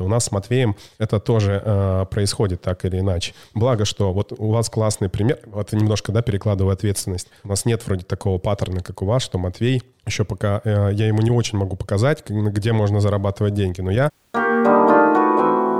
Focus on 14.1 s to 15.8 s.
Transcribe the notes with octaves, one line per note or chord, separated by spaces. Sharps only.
A#3 G4 C#6
D3 D#3 G3 D#4
A3 D#4 F4
F#4 B4
E3 C4 E4 E5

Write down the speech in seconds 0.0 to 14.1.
У нас с Матвеем это тоже э, происходит так или иначе. Благо, что вот у вас классный пример, вот немножко, да, перекладываю ответственность. У нас нет вроде такого паттерна, как у вас, что Матвей еще пока э, я ему не очень могу показать, где можно зарабатывать деньги, но я...